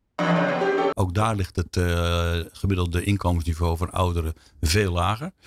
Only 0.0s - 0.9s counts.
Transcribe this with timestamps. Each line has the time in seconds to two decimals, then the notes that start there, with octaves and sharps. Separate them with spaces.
0.19 E2 D4
0.36 C#3
0.48 B3
0.61 G4
0.77 C#4 A4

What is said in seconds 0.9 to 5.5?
Ook daar ligt het eh, gemiddelde inkomensniveau van ouderen veel lager.